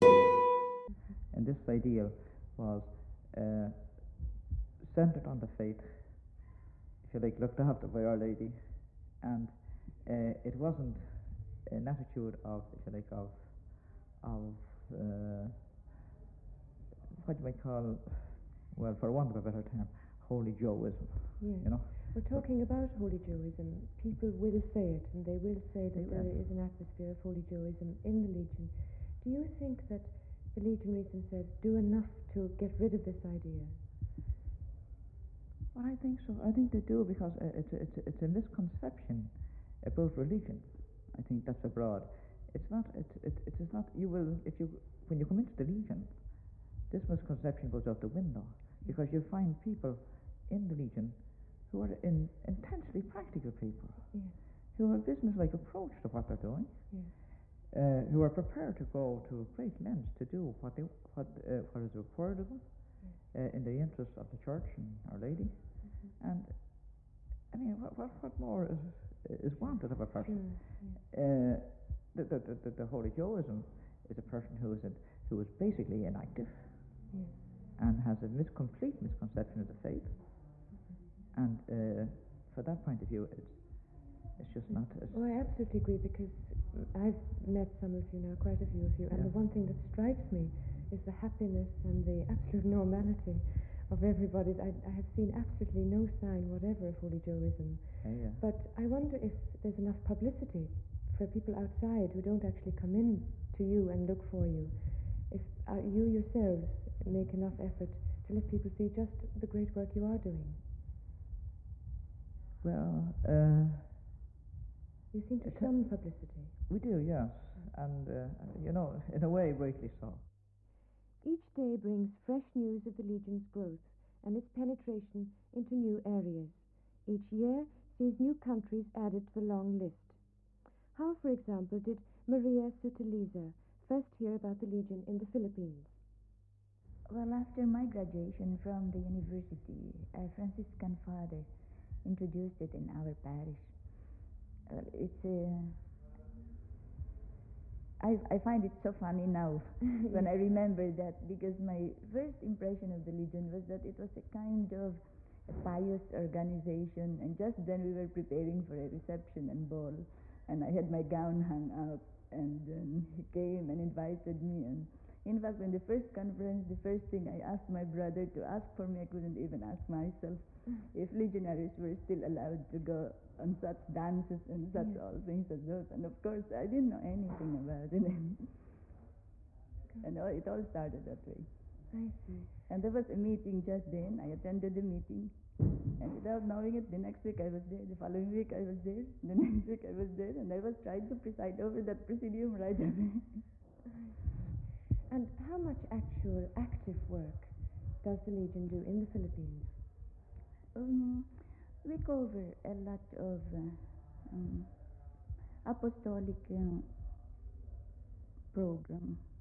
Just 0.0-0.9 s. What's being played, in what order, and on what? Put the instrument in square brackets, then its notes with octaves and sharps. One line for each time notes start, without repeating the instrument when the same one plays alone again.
[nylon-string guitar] B4